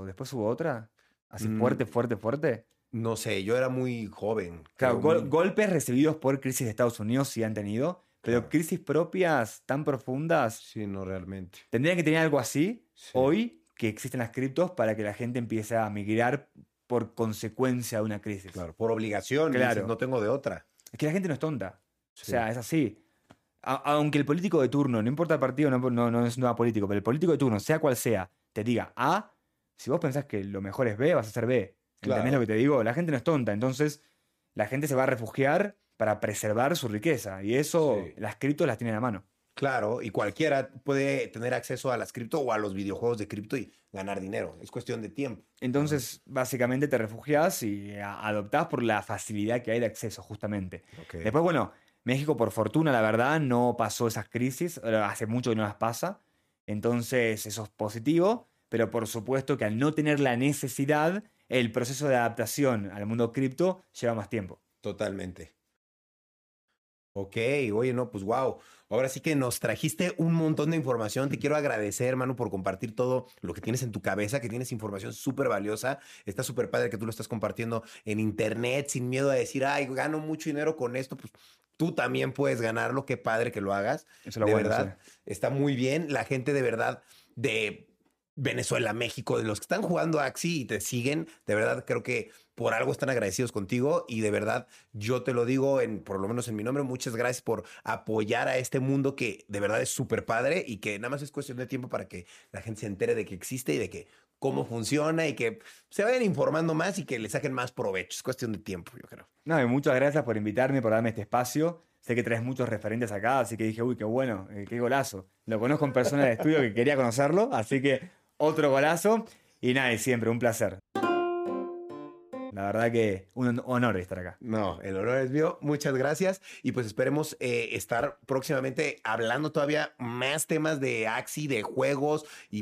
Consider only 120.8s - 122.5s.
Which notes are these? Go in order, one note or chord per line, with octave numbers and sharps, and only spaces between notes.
G4
D3 F4
G3 C4
D3
C4